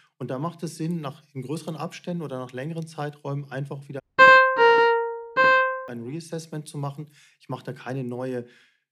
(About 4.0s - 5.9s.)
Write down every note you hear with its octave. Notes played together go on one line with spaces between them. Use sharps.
C5
A#4
C5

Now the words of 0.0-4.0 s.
Und da macht es Sinn, nach in größeren Abständen oder nach längeren Zeiträumen einfach wieder